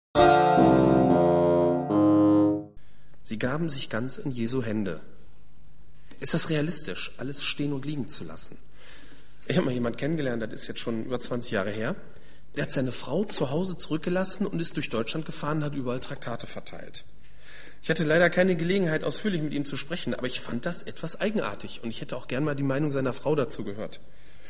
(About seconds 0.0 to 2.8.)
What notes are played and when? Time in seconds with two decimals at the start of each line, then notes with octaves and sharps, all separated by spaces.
0.15 D3 F3
0.57 C2
1.10 F2
1.90 G#2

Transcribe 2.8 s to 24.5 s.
Sie gaben sich ganz in Jesu Hände. Ist das realistisch, alles stehen und liegen zu lassen? Ich habe mal jemanden kennengelernt, das ist jetzt schon über 20 Jahre her. Der hat seine Frau zu Hause zurückgelassen und ist durch Deutschland gefahren, hat überall Traktate verteilt. Ich hatte leider keine Gelegenheit, ausführlich mit ihm zu sprechen, aber ich fand das etwas eigenartig und ich hätte auch gern mal die Meinung seiner Frau dazu gehört.